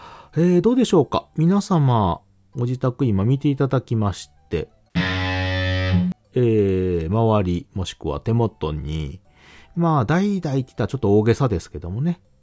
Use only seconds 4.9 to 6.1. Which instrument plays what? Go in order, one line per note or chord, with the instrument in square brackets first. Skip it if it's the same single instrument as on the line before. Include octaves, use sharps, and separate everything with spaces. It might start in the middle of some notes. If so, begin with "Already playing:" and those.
[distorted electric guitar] F#2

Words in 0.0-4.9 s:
えー、どうでしょうか？皆様、ご自宅今見ていただきまして、